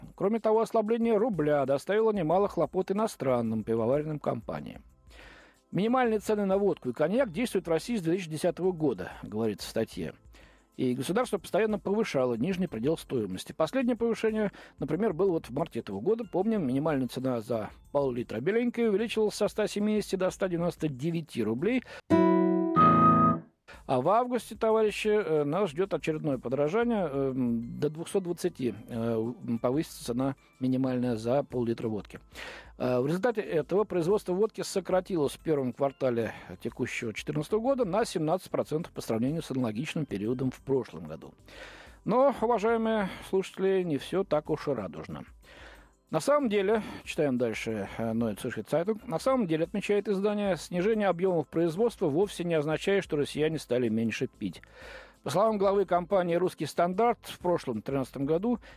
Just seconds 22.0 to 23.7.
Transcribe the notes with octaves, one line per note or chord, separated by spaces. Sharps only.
F#3 E4 F#4
E2 A2 E3 D#6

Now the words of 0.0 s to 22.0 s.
Кроме того, ослабление рубля доставило немало хлопот иностранным пивоваренным компаниям. Минимальные цены на водку и коньяк действуют в России с 2010 года, говорится в статье. И государство постоянно повышало нижний предел стоимости. Последнее повышение, например, было вот в марте этого года. Помним, минимальная цена за пол-литра беленькой увеличилась со 170 до 199 рублей.